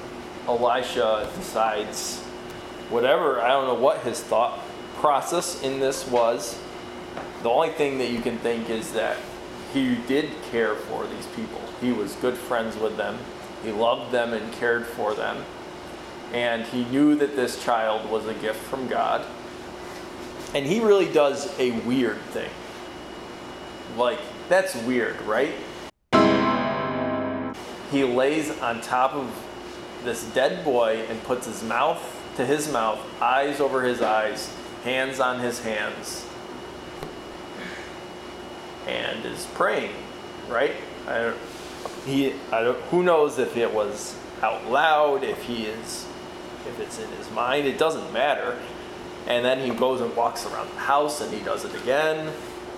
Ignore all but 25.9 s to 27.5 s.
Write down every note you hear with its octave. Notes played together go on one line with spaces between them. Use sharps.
G1 C2 G#3 E4 C6 E6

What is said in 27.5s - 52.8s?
He lays on top of this dead boy and puts his mouth to his mouth, eyes over his eyes, hands on his hands, and is praying, right? I he, I who knows if it was out loud, if he is, if it's in his mind, it doesn't matter. And then he goes and walks around the house and he does it again.